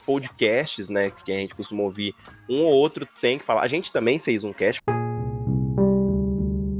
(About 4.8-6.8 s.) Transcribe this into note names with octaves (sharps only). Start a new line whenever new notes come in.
A#2 G#4
C2
C2
G3
D2
D2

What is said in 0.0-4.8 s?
podcasts, né, que a gente costuma ouvir, um ou outro tem que falar. A gente também fez um cast